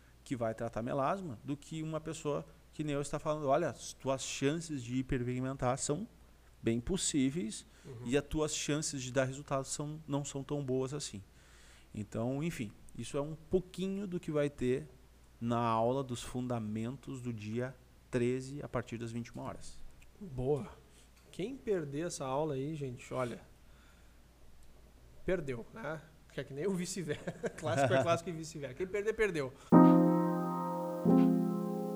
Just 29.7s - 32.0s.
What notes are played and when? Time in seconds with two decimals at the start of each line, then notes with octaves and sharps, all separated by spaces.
29.72 F3 C4 D#4
31.05 F3 G#3 C4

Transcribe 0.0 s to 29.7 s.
que vai tratar melasma, do que uma pessoa que nem eu está falando, olha, as tuas chances de hiperpigmentar são bem possíveis uhum. e as tuas chances de dar resultado são, não são tão boas assim. Então, enfim, isso é um pouquinho do que vai ter na aula dos fundamentos do dia 13 a partir das 21 horas. Boa. Quem perder essa aula aí, gente, olha, perdeu, né? Que é que nem o vice-versa. clássico é clássico e vice-versa. Quem perder, perdeu.